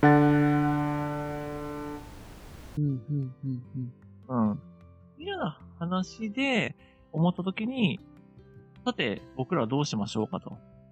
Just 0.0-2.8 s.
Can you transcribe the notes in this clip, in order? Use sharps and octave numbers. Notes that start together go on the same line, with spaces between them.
D3 F#5 A6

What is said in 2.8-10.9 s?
ん。うん。うん。うん。うん。いうような話で思った時に、さて、僕らはどうしましょうかと